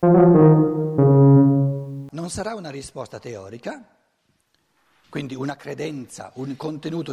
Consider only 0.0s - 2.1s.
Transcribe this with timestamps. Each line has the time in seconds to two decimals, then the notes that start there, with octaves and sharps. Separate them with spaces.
0.03 F3
0.14 F#3
0.18 F3
0.34 D#3
0.98 C#3